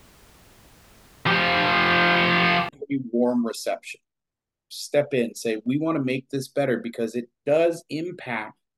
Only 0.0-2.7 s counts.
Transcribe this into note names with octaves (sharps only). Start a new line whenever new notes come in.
F3 G4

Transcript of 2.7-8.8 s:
get a pretty warm reception. Step in, say, we want to make this better because it does impact